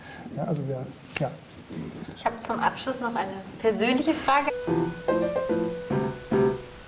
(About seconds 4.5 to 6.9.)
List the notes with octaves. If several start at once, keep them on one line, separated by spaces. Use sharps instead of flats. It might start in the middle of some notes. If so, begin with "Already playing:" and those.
Already playing: B4
E2 C3 F3
A2 F3 C5
D5
C5
A2 F3 B4
D2 C3 G3
D2 C3 G3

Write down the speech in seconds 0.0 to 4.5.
Ja, also wir, ja. Ich habe zum Abschluss noch eine persönliche Frage.